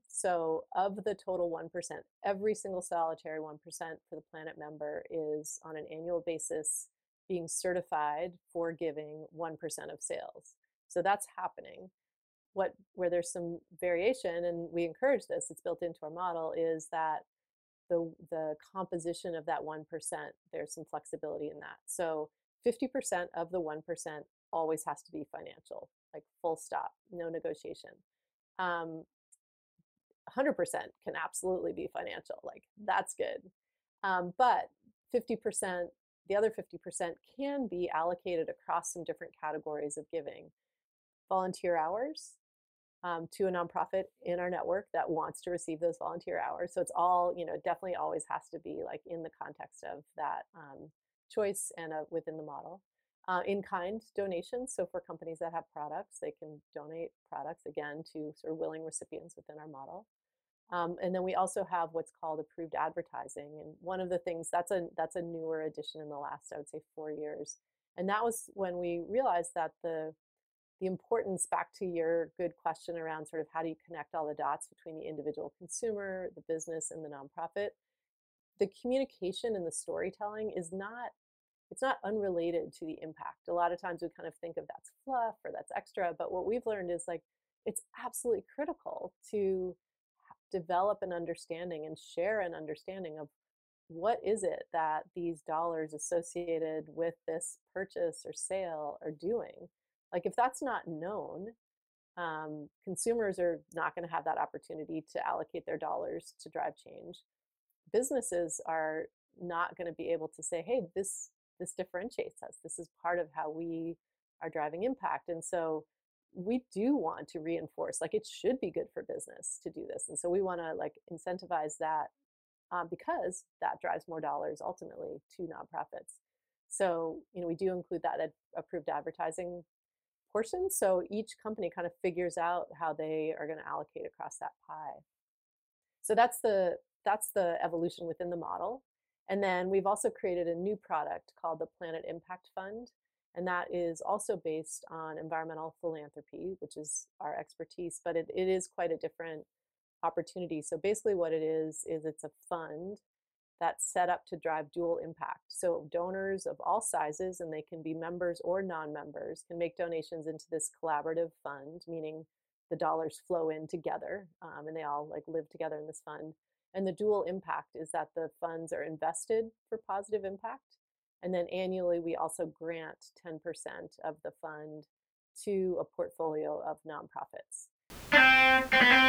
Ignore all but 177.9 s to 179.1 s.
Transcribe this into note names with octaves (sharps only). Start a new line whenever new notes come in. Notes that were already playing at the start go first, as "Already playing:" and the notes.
D4
C4
C4
B3
C4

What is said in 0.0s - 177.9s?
So, of the total 1%, every single solitary 1% for the Planet member is on an annual basis being certified for giving 1% of sales. So that's happening. What where there's some variation and we encourage this, it's built into our model is that the the composition of that 1%, there's some flexibility in that. So 50% of the 1% always has to be financial, like full stop, no negotiation. Um, 100% can absolutely be financial, like that's good. Um, but 50% the other 50% can be allocated across some different categories of giving. Volunteer hours um, to a nonprofit in our network that wants to receive those volunteer hours. So it's all, you know, definitely always has to be like in the context of that um, choice and uh, within the model. Uh, in kind donations. So for companies that have products, they can donate products again to sort of willing recipients within our model. Um, and then we also have what's called approved advertising. And one of the things that's a that's a newer addition in the last, I would say, four years. And that was when we realized that the the importance back to your good question around sort of how do you connect all the dots between the individual consumer, the business, and the nonprofit. The communication and the storytelling is not it's not unrelated to the impact. A lot of times we kind of think of that's fluff or that's extra, but what we've learned is like it's absolutely critical to develop an understanding and share an understanding of what is it that these dollars associated with this purchase or sale are doing like if that's not known um, consumers are not going to have that opportunity to allocate their dollars to drive change. Businesses are not going to be able to say hey this this differentiates us. This is part of how we are driving impact. And so we do want to reinforce like it should be good for business to do this. And so we want to like incentivize that um, because that drives more dollars ultimately to nonprofits. So you know we do include that ad- approved advertising portion so each company kind of figures out how they are going to allocate across that pie so that's the that's the evolution within the model and then we've also created a new product called the planet impact fund and that is also based on environmental philanthropy, which is our expertise, but it, it is quite a different opportunity. So basically, what it is, is it's a fund that's set up to drive dual impact. So donors of all sizes, and they can be members or non members, can make donations into this collaborative fund, meaning the dollars flow in together um, and they all like live together in this fund. And the dual impact is that the funds are invested for positive impact and then annually, we also grant 10% of the fund to a portfolio of nonprofits.